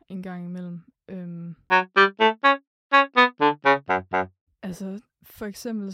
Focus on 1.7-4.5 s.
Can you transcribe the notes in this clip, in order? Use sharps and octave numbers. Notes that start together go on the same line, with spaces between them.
F#3
G3
A3
C#4
C#4
B3
D3
C#3
F#2
F#2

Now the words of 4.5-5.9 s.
altså, for eksempel